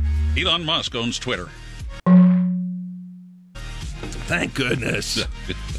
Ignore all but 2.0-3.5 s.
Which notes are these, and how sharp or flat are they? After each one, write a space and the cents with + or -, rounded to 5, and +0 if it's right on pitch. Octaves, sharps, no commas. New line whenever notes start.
F#3 -45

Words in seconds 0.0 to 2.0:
Elon Musk owns Twitter.